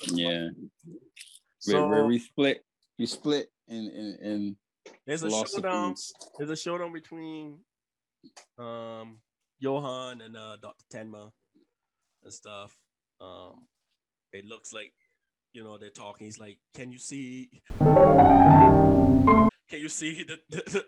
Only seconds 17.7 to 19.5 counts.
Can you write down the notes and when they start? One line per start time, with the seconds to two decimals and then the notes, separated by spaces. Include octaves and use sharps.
17.81 D#3
17.86 A4
17.96 G3 C#5
18.07 F5
18.12 F#2
18.18 F#5
18.29 F#2 G5
18.40 G#5
18.46 D#3 A5
18.61 G3
18.79 F#2
18.95 C3
19.11 C3
19.27 A3 C6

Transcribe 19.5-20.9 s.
can you see the the,